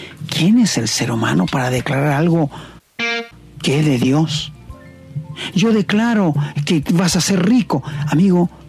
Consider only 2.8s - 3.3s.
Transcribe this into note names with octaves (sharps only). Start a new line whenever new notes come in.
A#3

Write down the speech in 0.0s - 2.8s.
¿quién es el ser humano para declarar algo